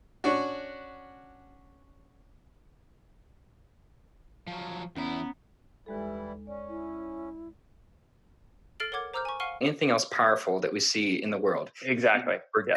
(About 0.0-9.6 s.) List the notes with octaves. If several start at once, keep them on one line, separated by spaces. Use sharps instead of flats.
C#4 D4 F#4
F3 F#3
E2 B3 C#4 E4 A#5
D#2 E3 G3 G#3 E4 A4
C#4 D5
E4
A4 F6 A6 C7 D7 F#7
A#4 C#5 F#5 D6 G#6
C5 A#5 D6 E6 F6 G6
G#5 C#6
F5 F#5 C#6 F6 D#7 G7